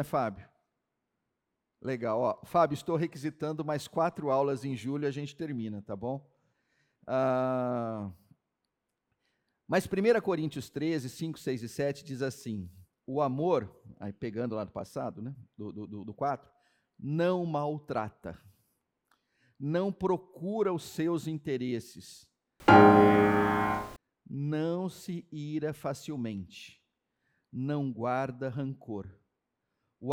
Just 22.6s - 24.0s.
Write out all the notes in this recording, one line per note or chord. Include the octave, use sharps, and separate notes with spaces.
A#1 G#2 G5 F6